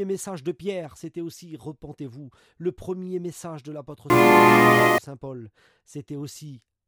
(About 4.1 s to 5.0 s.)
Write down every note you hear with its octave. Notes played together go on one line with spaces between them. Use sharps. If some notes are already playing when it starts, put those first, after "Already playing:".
Already playing: B2 G#3 D4 F4
D#5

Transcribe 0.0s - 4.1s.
message de Pierre, c'était aussi Repentez-vous. Le premier message de l'apôtre